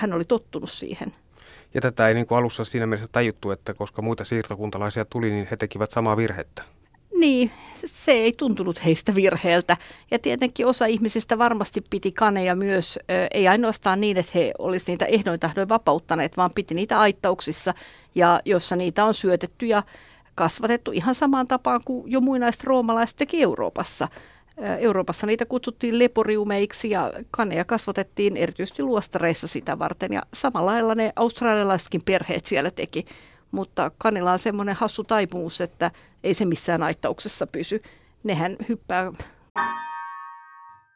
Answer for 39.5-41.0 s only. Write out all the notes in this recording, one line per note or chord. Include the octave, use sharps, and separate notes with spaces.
A#5 C#6 D#6 G6 A6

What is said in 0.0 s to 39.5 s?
Hän oli tottunut siihen. Ja tätä ei niin kuin alussa siinä mielessä tajuttu, että koska muita siirtokuntalaisia tuli, niin he tekivät samaa virhettä. Niin, se ei tuntunut heistä virheeltä. Ja tietenkin osa ihmisistä varmasti piti kaneja myös, ei ainoastaan niin, että he olisivat niitä ehdoin tahdoin vapauttaneet, vaan piti niitä aittauksissa, ja jossa niitä on syötetty ja kasvatettu ihan samaan tapaan kuin jo muinaiset roomalaiset teki Euroopassa. Euroopassa niitä kutsuttiin leporiumeiksi ja kaneja kasvatettiin erityisesti luostareissa sitä varten. Ja samalla lailla ne australialaisetkin perheet siellä teki. Mutta kanilla on semmoinen hassu taipumus, että ei se missään aittauksessa pysy. Nehän hyppää